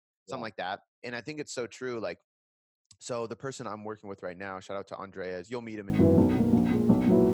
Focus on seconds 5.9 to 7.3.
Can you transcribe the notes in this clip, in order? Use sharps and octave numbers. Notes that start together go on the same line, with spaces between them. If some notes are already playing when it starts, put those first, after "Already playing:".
Already playing: G#1
F#2 E3 B3
B1
B2 A#3
A#1
A#2 G#3
B1
A#2 F#3 B3 E4